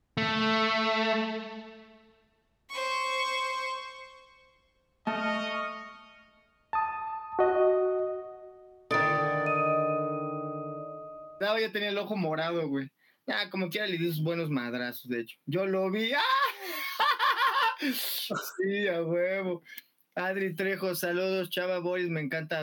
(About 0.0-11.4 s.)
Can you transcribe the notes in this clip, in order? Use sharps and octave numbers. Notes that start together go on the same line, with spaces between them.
A3
C5 C#6
A3 D#5 A5 C#6 F6
A5 D#6
F#4 D#5
D3 D#3 D#6 A6 D7
D#5 D#6 D#7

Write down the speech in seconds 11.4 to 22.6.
daba, ya tenía el ojo morado, güey. Ah, como quiera le di sus buenos madrazos, de hecho. Yo lo vi. ¡Ah! Sí, a huevo. Adri Trejo, saludos. Chava Boris, me encanta